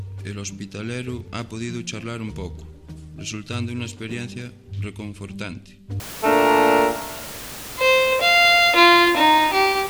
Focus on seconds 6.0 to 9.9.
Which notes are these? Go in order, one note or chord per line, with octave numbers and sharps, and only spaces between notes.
A#2 A3 D4 A#4
C5
F5
F4
D#4
G4